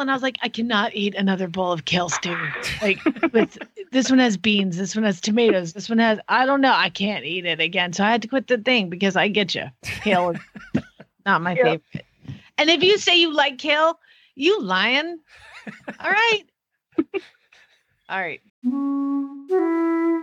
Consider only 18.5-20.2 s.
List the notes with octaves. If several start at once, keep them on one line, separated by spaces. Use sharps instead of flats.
B3
C#4
F#4
E4